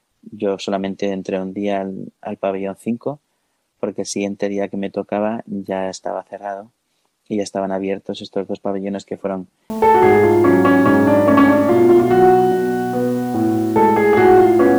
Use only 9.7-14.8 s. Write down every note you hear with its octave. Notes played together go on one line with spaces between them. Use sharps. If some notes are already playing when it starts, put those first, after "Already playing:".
Already playing: A3
A4
F#4
G#2 G#4
F4
F#3 C#4
C#4
G#2 C#4
D4
A3 C#4
C#4
D4
B2 F4
F4
F4
F#3 F#4
B2
B3
A2
G#3 A4
G#4
G#4
A2 F#4
F4
B3 C#4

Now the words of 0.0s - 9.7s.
yo solamente entré un día al, al pabellón 5 porque el siguiente día que me tocaba ya estaba cerrado y ya estaban abiertos estos dos pabellones que fueron